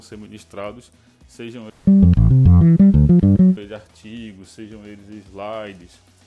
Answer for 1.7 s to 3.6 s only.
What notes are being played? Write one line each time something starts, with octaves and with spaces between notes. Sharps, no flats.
G3
F2
A1
C3
F2
E3
G3
D2
F3
G2
F#3